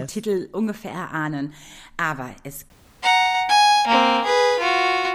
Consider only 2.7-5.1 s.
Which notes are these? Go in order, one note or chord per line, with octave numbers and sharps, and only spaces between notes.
F#5 A#5
G#5
A#3 C4
G#4 B4
F4 F#4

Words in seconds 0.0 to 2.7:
den Titel ungefähr erahnen. Aber es